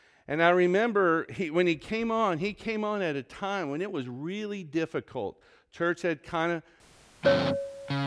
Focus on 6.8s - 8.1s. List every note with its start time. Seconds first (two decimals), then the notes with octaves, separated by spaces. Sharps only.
7.25 G2 D3 F3 A3 C4 C#5
7.90 C#3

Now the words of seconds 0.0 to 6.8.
And I remember he, when he came on, he came on at a time when it was really difficult. Church had kind of